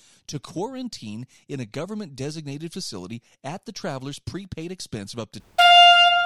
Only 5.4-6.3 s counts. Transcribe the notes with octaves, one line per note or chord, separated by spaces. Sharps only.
F5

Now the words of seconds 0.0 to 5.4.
to quarantine in a government designated facility at the traveler's prepaid expense of up to